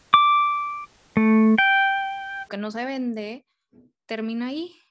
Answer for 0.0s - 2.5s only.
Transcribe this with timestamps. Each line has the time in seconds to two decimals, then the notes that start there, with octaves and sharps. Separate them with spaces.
0.14 D6
1.17 A3
1.58 G5